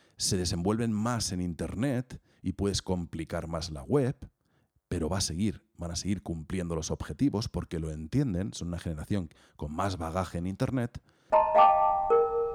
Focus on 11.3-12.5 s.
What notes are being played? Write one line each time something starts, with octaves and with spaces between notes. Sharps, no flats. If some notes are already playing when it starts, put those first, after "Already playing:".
D#5 A5 A#5 C6
D#5 F5 G5 A5 D6
A#4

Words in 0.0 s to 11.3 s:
se desenvuelven más en Internet y puedes complicar más la web, pero va a seguir, van a seguir cumpliendo los objetivos porque lo entienden, son una generación con más bagaje en Internet,